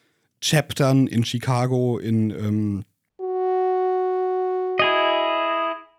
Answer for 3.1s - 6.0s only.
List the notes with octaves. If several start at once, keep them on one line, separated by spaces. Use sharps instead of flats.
F#4
E4 G#4 D#5